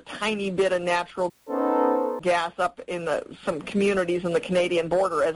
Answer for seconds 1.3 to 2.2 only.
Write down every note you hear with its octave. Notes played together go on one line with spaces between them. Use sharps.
B3 C#4 D#4 A4 A#4 C5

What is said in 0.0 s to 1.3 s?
tiny bit of natural